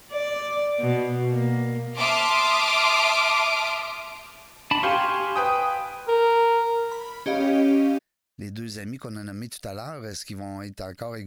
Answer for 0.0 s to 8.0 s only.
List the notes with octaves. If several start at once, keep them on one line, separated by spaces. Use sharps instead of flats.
D5
B2
A#3
E5 A5 C6 D6 D#6 F6
D4 A5 B5
G4 F5 G#5 C6 C#6
B4 G5 D#6
A#4
B5
C#4 G4 D#5 F5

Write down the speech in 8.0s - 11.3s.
les deux amis qu'on a nommés tout à l'heure, est-ce qu'ils vont être encore avec